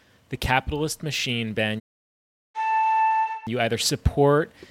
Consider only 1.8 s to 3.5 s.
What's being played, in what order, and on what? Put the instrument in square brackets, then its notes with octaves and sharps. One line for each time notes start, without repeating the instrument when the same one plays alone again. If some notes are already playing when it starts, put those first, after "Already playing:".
[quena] A5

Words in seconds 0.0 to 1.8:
the capitalist machine, Ben.